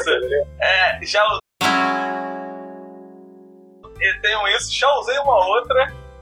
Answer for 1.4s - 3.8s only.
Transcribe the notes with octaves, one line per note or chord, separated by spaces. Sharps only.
F#3 G#3 C#4 E4 F#4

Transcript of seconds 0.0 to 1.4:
aquela velhinha. é, já